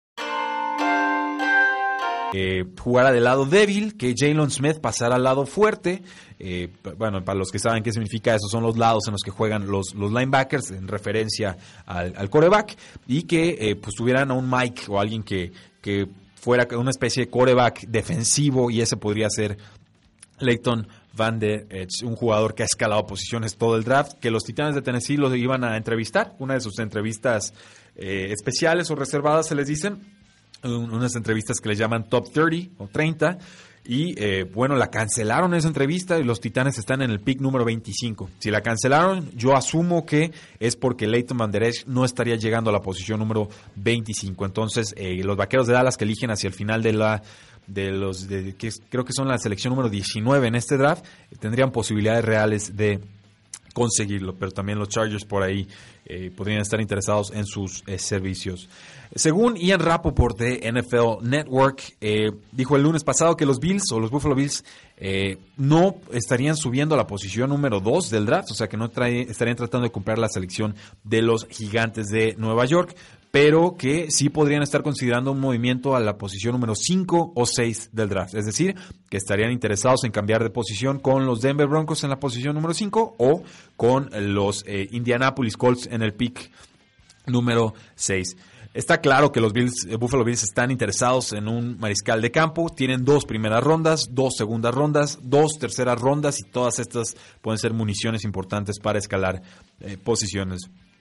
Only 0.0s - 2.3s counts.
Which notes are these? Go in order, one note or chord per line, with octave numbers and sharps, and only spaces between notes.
A#3 D4 A4 C5
D4 G4 C5 F5
G4 C5 G5
C4 F4 A#4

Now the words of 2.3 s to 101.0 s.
jugara del lado débil, que Jalen Smith pasara al lado fuerte. bueno, para los que saben qué significa eso, son los lados en los que juegan los, linebackers en referencia al, al coreback y que pues tuvieran a un Mike o alguien que, que fuera una especie de coreback defensivo y ese podría ser Leighton Van Der un jugador que ha escalado posiciones todo el draft, que los Titanes de Tennessee lo iban a entrevistar, una de sus entrevistas eh, especiales o reservadas se les dicen, unas entrevistas que les llaman Top 30 o 30, y eh, bueno, la cancelaron esa entrevista y los Titanes están en el pick número 25. Si la cancelaron, yo asumo que es porque Leighton Van Der no estaría llegando a la posición número 25. Entonces, eh, los vaqueros de Dallas que eligen hacia el final de la de los de, que creo que son la selección número 19 en este draft, tendrían posibilidades reales de conseguirlo, pero también los Chargers por ahí eh, podrían estar interesados en sus eh, servicios. Según Ian Rapoport de NFL Network, eh, dijo el lunes pasado que los Bills o los Buffalo Bills no estarían subiendo a la posición número 2 del draft, o sea que no estarían tratando de comprar la selección de los gigantes de Nueva York, pero que sí podrían estar considerando un movimiento a la posición número 5 o 6 del draft. Es decir, que estarían interesados en cambiar de posición con los Denver Broncos en la posición número 5 o con los eh, Indianapolis Colts en el pick número 6. Está claro que los Bills, eh, Buffalo Bills están interesados en un mariscal de campo. Tienen dos primeras rondas, dos segundas rondas, dos terceras rondas y todas estas pueden ser municiones importantes para escalar eh, posiciones.